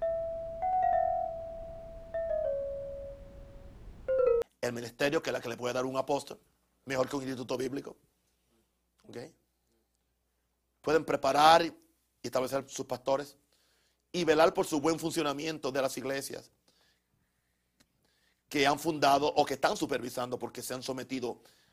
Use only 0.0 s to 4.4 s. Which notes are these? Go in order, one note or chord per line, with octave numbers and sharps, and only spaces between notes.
E5
F#5
F#5
F5
E5
E5
D#5
C#5
C5
B4
A#4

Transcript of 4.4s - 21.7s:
el ministerio que la que le puede dar un apóstol, mejor que un instituto bíblico. Pueden preparar y establecer sus pastores y velar por su buen funcionamiento de las iglesias que han fundado o que están supervisando porque se han sometido